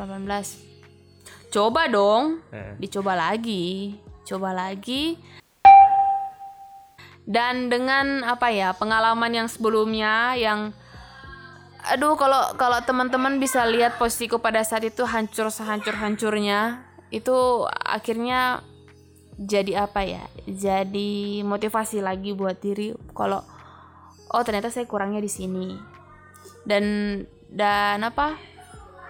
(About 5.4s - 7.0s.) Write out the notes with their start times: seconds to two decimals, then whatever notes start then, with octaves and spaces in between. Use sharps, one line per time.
5.65 G5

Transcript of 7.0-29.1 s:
dan dengan apa ya? Pengalaman yang sebelumnya yang aduh kalau kalau teman-teman bisa lihat posisiku pada saat itu hancur sehancur-hancurnya itu akhirnya jadi apa ya? Jadi motivasi lagi buat diri kalau oh ternyata saya kurangnya di sini. Dan dan apa?